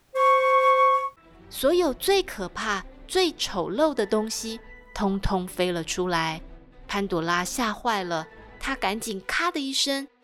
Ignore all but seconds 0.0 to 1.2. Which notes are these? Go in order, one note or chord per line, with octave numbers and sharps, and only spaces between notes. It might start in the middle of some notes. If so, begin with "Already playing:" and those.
C5 C#6